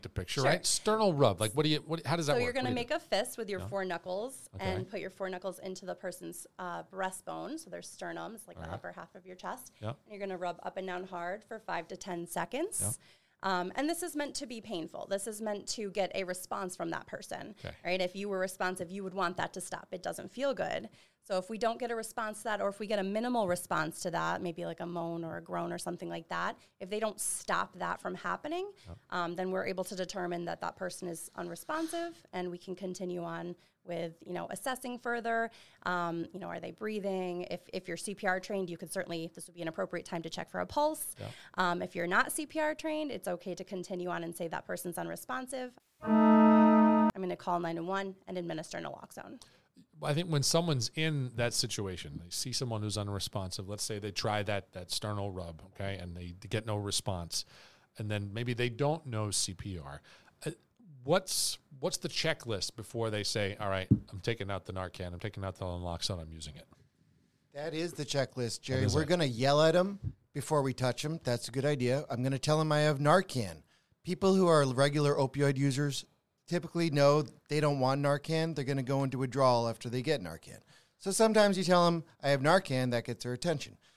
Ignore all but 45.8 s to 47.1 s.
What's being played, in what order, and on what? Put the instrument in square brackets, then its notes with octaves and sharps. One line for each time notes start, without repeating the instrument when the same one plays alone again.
[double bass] A3 D#4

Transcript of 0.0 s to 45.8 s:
a picture, sure. right? Sternal rub. Like, what do you? What? How does that so work? So you're going to make a fist with your four knuckles okay. and put your four knuckles into the person's uh, breastbone. So their sternum is like All the right. upper half of your chest. And you're going to rub up and down hard for five to ten seconds. Um, and this is meant to be painful. This is meant to get a response from that person, okay. right? If you were responsive, you would want that to stop. It doesn't feel good. So if we don't get a response to that, or if we get a minimal response to that, maybe like a moan or a groan or something like that, if they don't stop that from happening, um, then we're able to determine that that person is unresponsive, and we can continue on with you know assessing further. Um, you know, are they breathing? If if you're CPR trained, you could certainly this would be an appropriate time to check for a pulse. Um, if you're not CPR trained, it's okay to continue on and say that person's unresponsive.